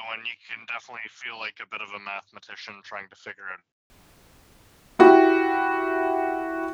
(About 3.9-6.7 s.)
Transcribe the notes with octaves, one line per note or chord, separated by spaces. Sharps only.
E4 F#4 G4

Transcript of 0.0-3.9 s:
And you can definitely feel like a bit of a mathematician trying to figure out